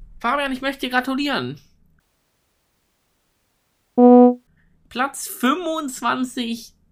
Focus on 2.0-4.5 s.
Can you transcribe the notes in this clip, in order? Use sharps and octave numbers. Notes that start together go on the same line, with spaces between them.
B3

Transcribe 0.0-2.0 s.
Fabian, ich möchte dir gratulieren.